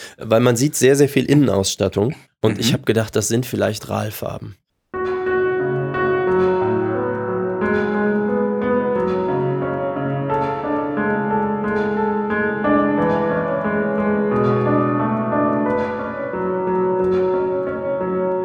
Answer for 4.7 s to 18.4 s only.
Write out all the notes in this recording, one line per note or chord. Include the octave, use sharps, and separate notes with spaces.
F#4
F#4
C#3
F#4
F#3
A2
B3
F#3
G#3
G#3
B3
B3
F#3
C#3
C#4
C#3
A4
D4
G#3
A4
G#3
A4
G#3
D4
E3
C#4
G#3
G#3
B2
D4
A3
D4
B4
C#4
F#3
F#3
F#3
C#4
C#4
F#3